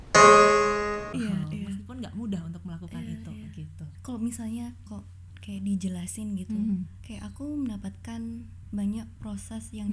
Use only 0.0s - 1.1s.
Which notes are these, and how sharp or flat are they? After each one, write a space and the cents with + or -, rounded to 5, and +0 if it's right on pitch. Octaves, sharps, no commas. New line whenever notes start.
G#3 +0 C#5 -30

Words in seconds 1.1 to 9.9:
Iya, iya. meskipun nggak mudah untuk melakukan Iya, itu iya. gitu kalau misalnya kok kayak dijelasin gitu Mhm. kayak aku mendapatkan banyak proses yang